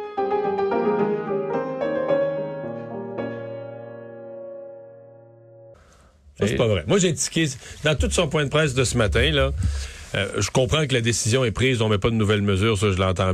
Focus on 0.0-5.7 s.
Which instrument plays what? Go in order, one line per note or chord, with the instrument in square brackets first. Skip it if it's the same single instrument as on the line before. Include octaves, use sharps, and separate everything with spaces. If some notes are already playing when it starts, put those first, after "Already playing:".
Already playing: [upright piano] G#4 G#5
G3 C4 G4 G5
G#4 G#5
G2 G4 G5
G4 G5
F3 A#3 C4 A#4
G#3 G#4
D#3 G#3 G#4
G#3 C#4 G4
A#4
D#3 C4 C5
A#3 D#4 C#5
C5
D#3 C#4 C#5
G#3 D#4
A#2
G3 A#3
A#2 C#4 C#5